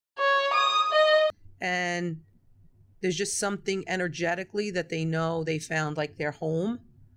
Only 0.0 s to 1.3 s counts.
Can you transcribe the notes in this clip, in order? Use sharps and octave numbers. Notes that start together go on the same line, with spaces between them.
C#5
D#6
D#5